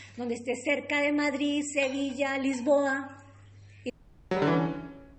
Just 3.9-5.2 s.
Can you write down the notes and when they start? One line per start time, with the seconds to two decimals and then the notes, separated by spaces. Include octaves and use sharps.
4.31 F#3
4.37 G3
4.42 D3
4.47 E3
4.52 C#4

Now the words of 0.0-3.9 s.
donde esté cerca de Madrid, Sevilla, Lisboa. Y